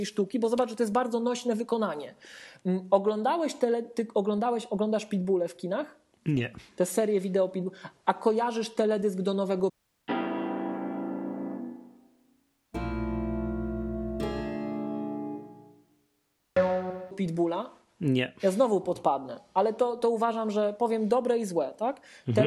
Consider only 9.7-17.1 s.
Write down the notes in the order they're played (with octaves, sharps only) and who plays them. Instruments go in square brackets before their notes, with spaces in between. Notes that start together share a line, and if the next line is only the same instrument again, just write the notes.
[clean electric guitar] C#3 G3 B3 E4 G4
[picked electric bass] B1 B3 [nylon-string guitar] A#2 F3 E4 [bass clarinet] A3
[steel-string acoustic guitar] D3 G#4
[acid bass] F#3 [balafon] C#5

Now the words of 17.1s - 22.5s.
Pitbulla? nie. Ja znowu podpadnę, ale to, to uważam, że powiem dobre i złe, tak? Mhm.